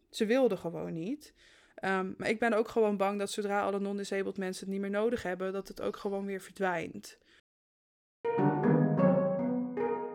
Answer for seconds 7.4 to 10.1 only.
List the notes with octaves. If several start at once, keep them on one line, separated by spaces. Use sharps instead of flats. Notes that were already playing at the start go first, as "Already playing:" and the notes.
A#4
D3 G3 D4 F#4
D#3 G#3 A#3 B3
F#3 C4 C#5
B3
G#4 A#4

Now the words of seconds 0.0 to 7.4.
Ze wilden gewoon niet. Um, maar ik ben ook gewoon bang dat zodra alle non-disabled mensen het niet meer nodig hebben, dat het ook gewoon weer verdwijnt.